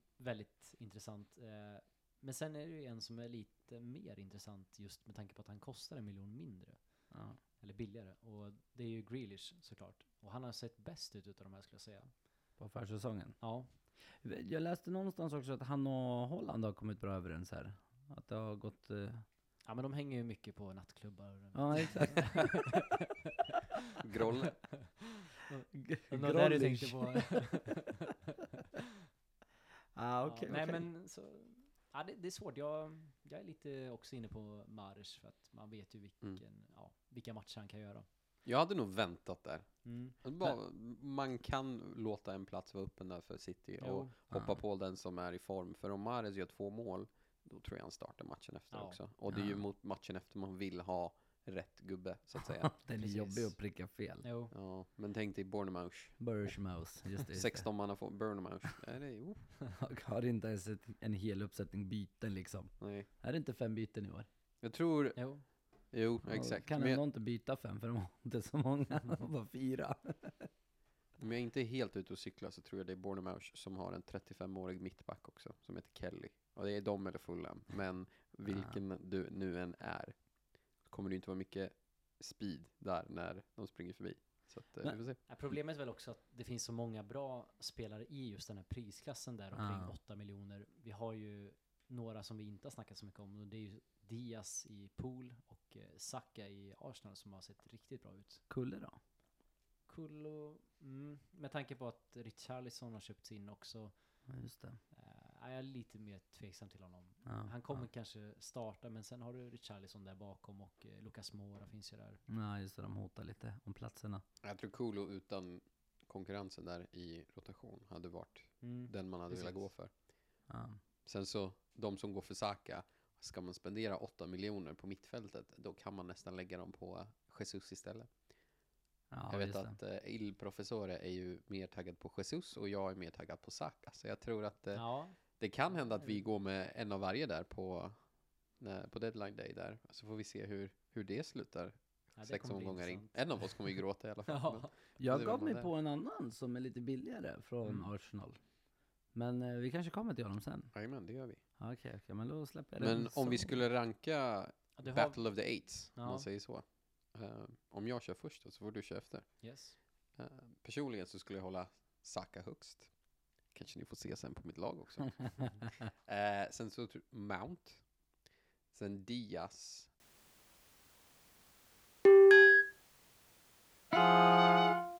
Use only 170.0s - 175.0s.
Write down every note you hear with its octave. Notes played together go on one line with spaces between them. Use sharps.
G4
G#6
F3 E4 F4 G#4 F#5